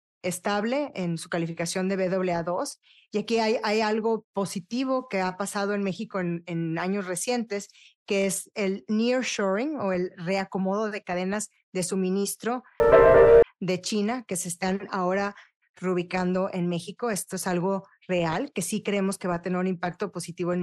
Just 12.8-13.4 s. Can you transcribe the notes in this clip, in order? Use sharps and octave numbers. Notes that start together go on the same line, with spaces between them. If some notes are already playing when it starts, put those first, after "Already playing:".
Already playing: A4 A#4 D5
C5 E5
A#4 D5